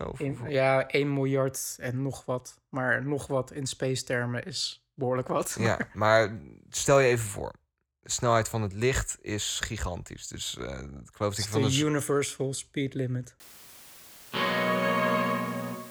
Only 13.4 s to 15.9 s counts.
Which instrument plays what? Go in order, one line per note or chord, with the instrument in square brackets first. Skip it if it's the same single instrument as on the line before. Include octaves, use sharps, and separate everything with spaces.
[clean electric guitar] B2 F#3 G#3 [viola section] A#3 C#5 D#5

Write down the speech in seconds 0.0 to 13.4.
Of- In, of- ja, 1 miljard en nog wat. Maar nog wat in space termen is behoorlijk wat. Ja, maar stel je even voor. De snelheid van het licht is gigantisch. Dus eh, ik geloof dat Het van de, universal speed limit.